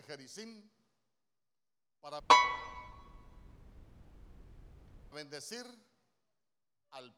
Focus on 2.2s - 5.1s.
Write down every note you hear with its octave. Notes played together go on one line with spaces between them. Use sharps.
B5 C#6